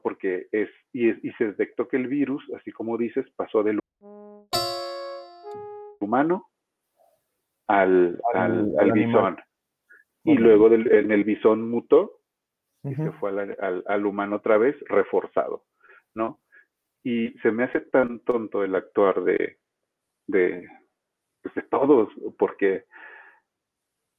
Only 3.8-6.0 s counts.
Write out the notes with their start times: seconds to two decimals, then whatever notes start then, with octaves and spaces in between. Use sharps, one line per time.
4.03 G#3
4.53 F4 C#5 E5
5.45 G#4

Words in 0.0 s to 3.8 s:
Porque es y, es, y se detectó que el virus, así como dices, pasó del